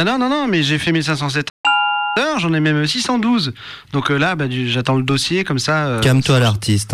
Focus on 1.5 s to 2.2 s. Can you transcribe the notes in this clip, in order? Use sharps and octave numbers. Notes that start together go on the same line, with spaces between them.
G#5 B5 F6 F7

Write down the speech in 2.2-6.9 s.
heures, j'en ai même 612. Donc euh, là, bah, du- j'attends le dossier comme ça. euh, Calme-toi l'artiste,